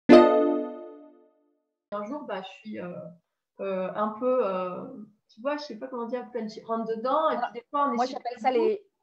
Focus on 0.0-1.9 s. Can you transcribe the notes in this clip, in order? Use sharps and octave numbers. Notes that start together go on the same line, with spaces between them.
B3 D4 F4 A4 D#5